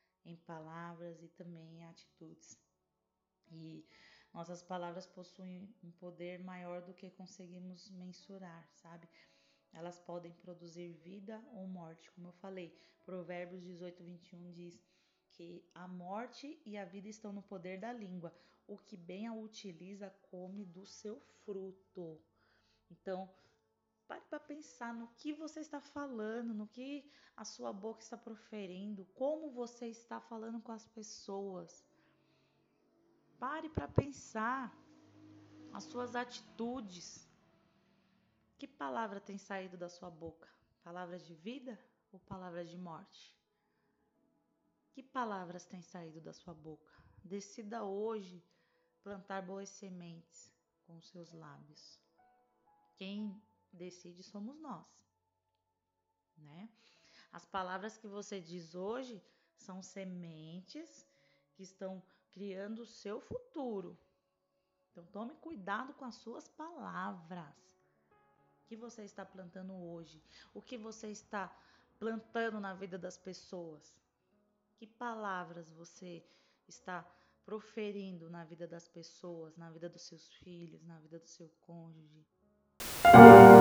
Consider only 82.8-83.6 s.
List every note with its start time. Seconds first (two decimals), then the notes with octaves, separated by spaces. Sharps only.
83.05 F5
83.14 A#2 G3 A#3 F#5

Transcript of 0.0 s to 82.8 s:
em palavras e também em atitudes. E nossas palavras possuem um poder maior do que conseguimos mensurar, sabe? Elas podem produzir vida ou morte, como eu falei. Provérbios 18, 21 diz que a morte e a vida estão no poder da língua. O que bem a utiliza come do seu fruto. Então, pare para pensar no que você está falando, no que a sua boca está proferindo, como você está falando com as pessoas. Pare para pensar as suas atitudes. Que palavra tem saído da sua boca? Palavras de vida ou palavras de morte? Que palavras têm saído da sua boca? Decida hoje plantar boas sementes com seus lábios. Quem decide somos nós, né? As palavras que você diz hoje são sementes que estão criando o seu futuro. Então tome cuidado com as suas palavras. O que você está plantando hoje? O que você está plantando na vida das pessoas? Que palavras você está proferindo na vida das pessoas, na vida dos seus filhos, na vida do seu cônjuge?